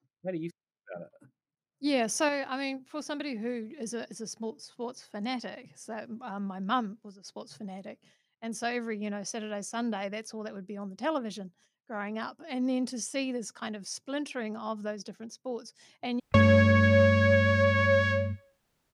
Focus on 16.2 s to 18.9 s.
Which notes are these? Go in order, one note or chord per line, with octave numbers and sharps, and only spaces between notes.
G2 A3 C#5